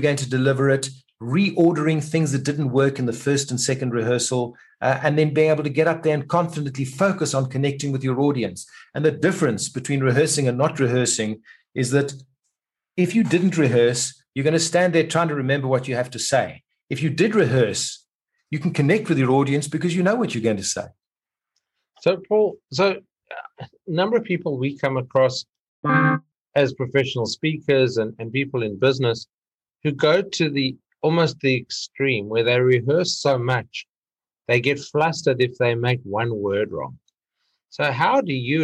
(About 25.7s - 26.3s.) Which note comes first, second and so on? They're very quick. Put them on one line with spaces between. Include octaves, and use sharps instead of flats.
D3 C4 D#3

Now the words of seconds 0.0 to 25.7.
going to deliver it, reordering things that didn't work in the first and second rehearsal, uh, and then being able to get up there and confidently focus on connecting with your audience. And the difference between rehearsing and not rehearsing is that if you didn't rehearse, you're going to stand there trying to remember what you have to say if you did rehearse, you can connect with your audience because you know what you're going to say. So, Paul, so a number of people we come across